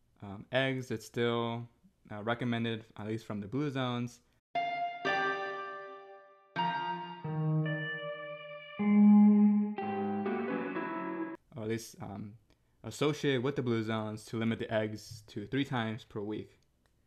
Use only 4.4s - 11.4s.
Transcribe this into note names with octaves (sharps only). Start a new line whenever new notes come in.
F5
G4 D5 G5
F3 A#5
D#3
D5
G#3
G#2 G4
A3 A#3 F#4 G4
F#3 C#4 B4
F#3 E4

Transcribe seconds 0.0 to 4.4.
um, eggs, it's still uh, recommended, at least from the blue zones,